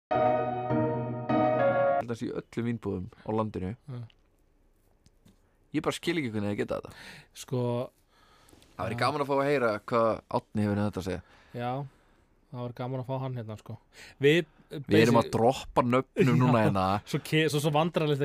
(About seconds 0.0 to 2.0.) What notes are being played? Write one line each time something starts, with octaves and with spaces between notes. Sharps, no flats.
B2 A#3 D#4 D#5 F#5
B2 A#3 D#4
B2 A#3 D#4 D#5 F#5
C#5 F5